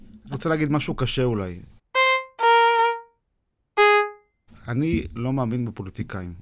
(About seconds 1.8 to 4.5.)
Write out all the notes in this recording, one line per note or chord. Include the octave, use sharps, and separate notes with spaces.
C5
A#4
G#4